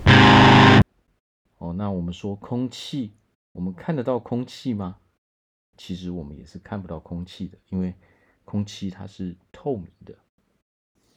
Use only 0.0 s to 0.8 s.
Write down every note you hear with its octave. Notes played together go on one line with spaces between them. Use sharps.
G#2 C3